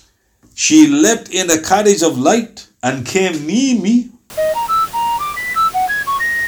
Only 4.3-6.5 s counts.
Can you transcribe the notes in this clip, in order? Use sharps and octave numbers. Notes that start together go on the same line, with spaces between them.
D#5
A#5
E6
A#5
D6
B6
E6
F#5
G#6
C#6
A#6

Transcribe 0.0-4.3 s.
She leapt in a carriage of light and came near me,